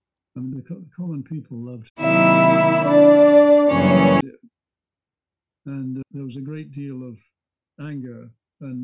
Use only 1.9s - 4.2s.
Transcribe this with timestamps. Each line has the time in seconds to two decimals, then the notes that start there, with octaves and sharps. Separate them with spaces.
2.00 C3 D#3 F#3 A#3 E4 E5
2.84 D4 D5
3.69 F#2 C#3 E3 G3 A#3 C#4 C#5